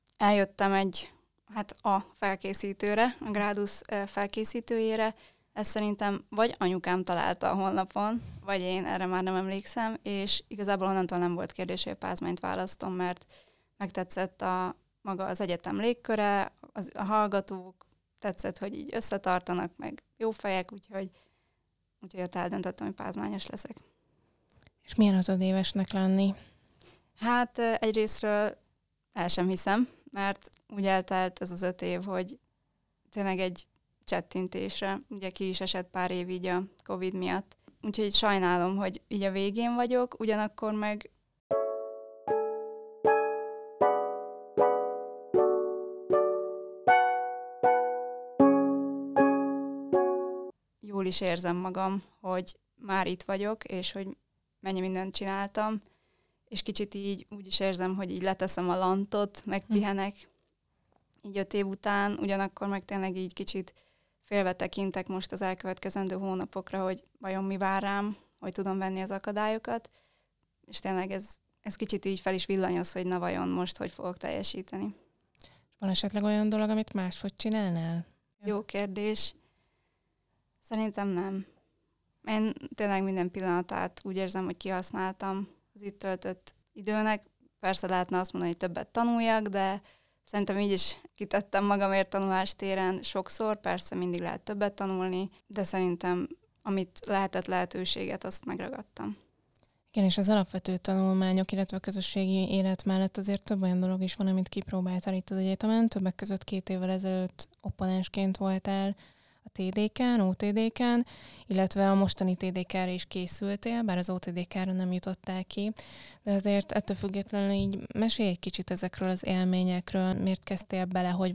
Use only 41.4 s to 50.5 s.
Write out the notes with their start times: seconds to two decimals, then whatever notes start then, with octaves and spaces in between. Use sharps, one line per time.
41.51 A4 C#5 E5
42.28 A4 D5 G#5
43.05 A4 D5 G#5
43.81 G#4 B4 D5 F#5 B5
44.58 G#4 B4 D5 F#5 B5
45.34 F#4 A4 D5
46.10 F#4 A4 D5
46.87 B4 F#5 A5
47.63 B4 F#5 A5
48.40 C#4 G#4 C#5 G#5
49.16 C#4 G#4 C#5 G#5
49.93 F#4 C#5 G#5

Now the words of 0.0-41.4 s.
eljöttem egy, hát a felkészítőre, a Gradus felkészítőjére, ezt szerintem vagy anyukám találta a honlapon, vagy én, erre már nem emlékszem, és igazából onnantól nem volt kérdés, hogy a pázmányt választom, mert megtetszett a maga az egyetem légköre, az, a hallgatók, tetszett, hogy így összetartanak, meg jó fejek, úgyhogy, úgyhogy ott eldöntöttem, hogy pázmányos leszek. És milyen az évesnek lenni? Hát egyrésztről el sem hiszem, mert úgy eltelt ez az öt év, hogy tényleg egy csettintésre, ugye ki is esett pár év így a Covid miatt. Úgyhogy sajnálom, hogy így a végén vagyok, ugyanakkor meg